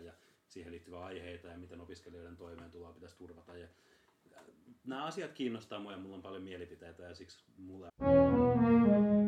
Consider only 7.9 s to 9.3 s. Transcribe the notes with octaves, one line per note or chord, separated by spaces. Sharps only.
E2 B2 C#4
B3
A#3
G#3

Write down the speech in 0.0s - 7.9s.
ja siihen liittyviä aiheita ja miten opiskelijoiden toimeentuloa pitäisi turvata. Ja nämä asiat kiinnostaa mua ja mulla on paljon mielipiteitä ja siksi mulle